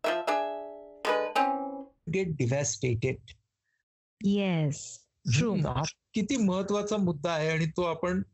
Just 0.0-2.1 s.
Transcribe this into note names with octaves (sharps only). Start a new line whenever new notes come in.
F3 A#3 E5
D4 G#4 E5
D3 G#3 B4
E3 C4 C#4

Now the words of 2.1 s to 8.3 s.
get devastated yes हा किती महत्त्वाचा मुद्दा आहे आणि तो आपण